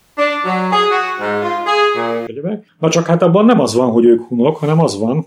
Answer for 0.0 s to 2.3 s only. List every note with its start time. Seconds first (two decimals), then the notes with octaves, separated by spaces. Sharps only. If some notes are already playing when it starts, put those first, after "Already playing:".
0.18 D4
0.44 F#3
0.72 G#4
0.90 F#4
1.18 G#2
1.42 F4
1.66 G#4
1.95 A#2